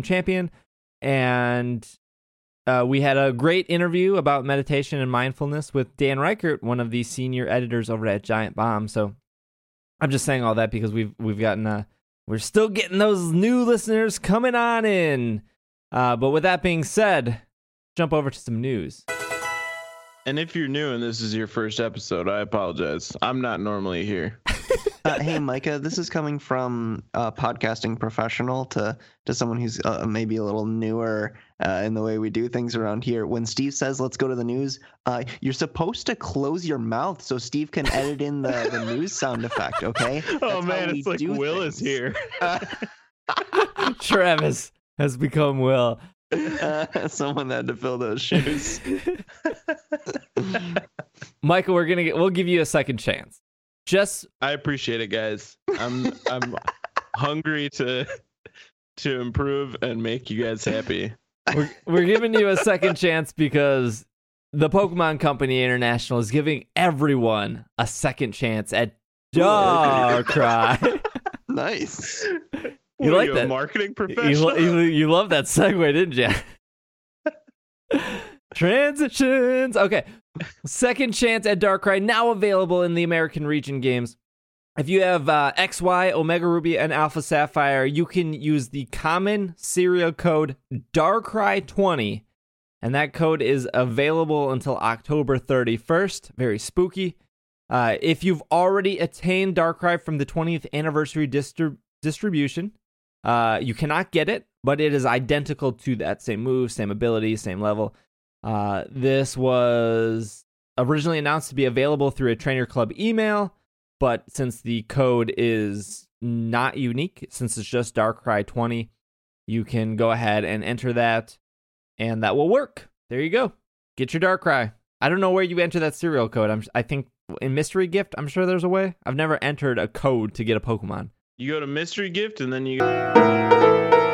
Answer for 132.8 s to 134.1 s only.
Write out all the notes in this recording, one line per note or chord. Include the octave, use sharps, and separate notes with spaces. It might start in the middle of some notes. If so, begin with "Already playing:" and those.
Already playing: A2 E3 F4 F#4
A2 A#4
A#4
E3 A4
A#4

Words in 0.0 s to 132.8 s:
Champion, and uh, we had a great interview about meditation and mindfulness with Dan Ryckert, one of the senior editors over at Giant Bomb. So I'm just saying all that because we've we've gotten uh, we're still getting those new listeners coming on in. Uh, but with that being said, jump over to some news. And if you're new and this is your first episode, I apologize. I'm not normally here. Uh, hey, Micah, this is coming from a podcasting professional to to someone who's uh, maybe a little newer uh, in the way we do things around here. When Steve says, "Let's go to the news," uh, you're supposed to close your mouth so Steve can edit in the, the news sound effect. Okay? oh That's how man, it's like do Will is things. here. Travis has become Will. Uh, someone had to fill those shoes. Michael, we're gonna get, we'll give you a second chance. Just I appreciate it, guys. I'm I'm hungry to to improve and make you guys happy. we're, we're giving you a second chance because the Pokemon Company International is giving everyone a second chance at Darkrai. nice. You like that? marketing you, professional? you, you love that segue, didn't you? Transitions. Okay. Second chance at Darkrai now available in the American region games. If you have uh, XY, Omega Ruby, and Alpha Sapphire, you can use the common serial code Darkrai20. And that code is available until October 31st. Very spooky. Uh, if you've already attained Darkrai from the 20th anniversary distri- distribution, uh, you cannot get it, but it is identical to that same move, same ability, same level. Uh, this was originally announced to be available through a Trainer Club email, but since the code is not unique, since it's just Darkrai 20, you can go ahead and enter that, and that will work. There you go. Get your Darkrai. I don't know where you enter that serial code. I'm, I think in Mystery Gift, I'm sure there's a way. I've never entered a code to get a Pokemon. You go to mystery gift and then you